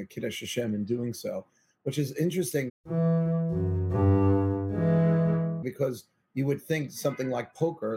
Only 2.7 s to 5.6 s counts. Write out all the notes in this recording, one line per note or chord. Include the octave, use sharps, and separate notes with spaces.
E3
F#2
G2
E3 G#3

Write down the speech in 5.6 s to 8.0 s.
because you would think something like poker,